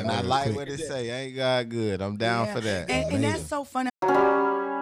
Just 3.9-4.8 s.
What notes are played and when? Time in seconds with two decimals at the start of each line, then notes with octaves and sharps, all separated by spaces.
4.02 F#3
4.08 C#4
4.14 G3